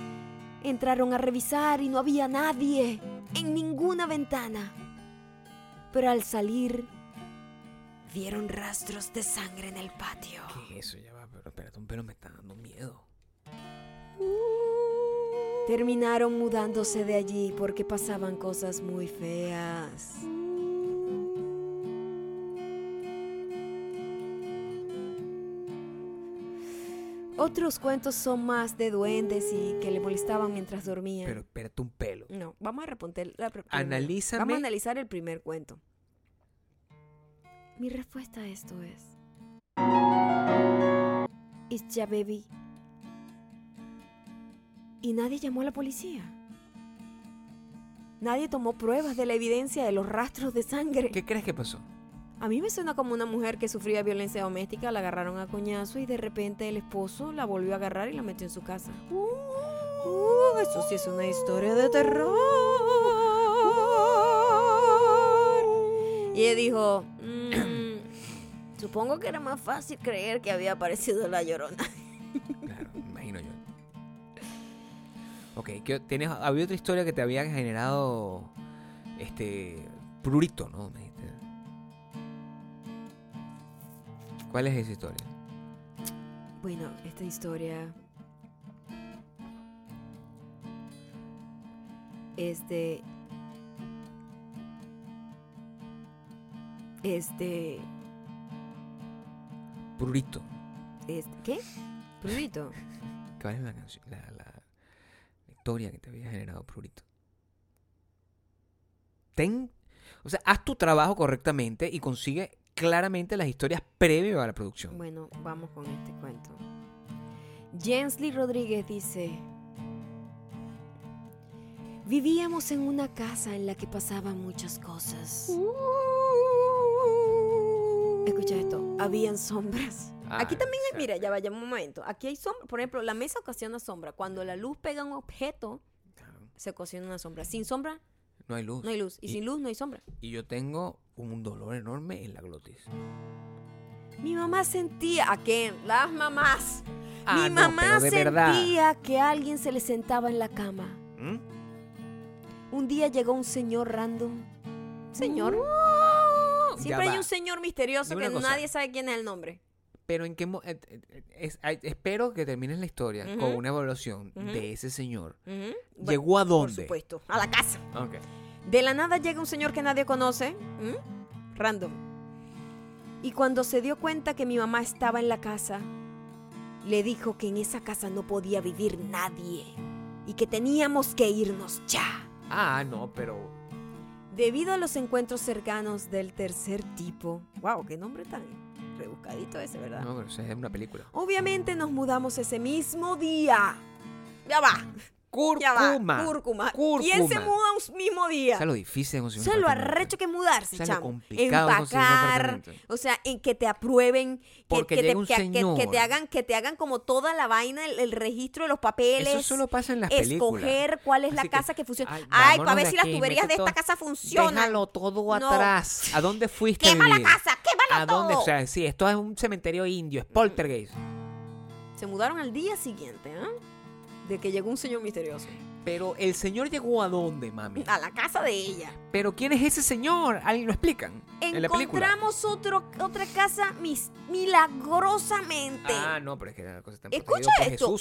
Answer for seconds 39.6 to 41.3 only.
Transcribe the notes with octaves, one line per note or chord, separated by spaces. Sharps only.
A#2 F#3 B3 A#5
A#5
G#5
F#5
F5
A#2 F#3 B3 D#5
C#5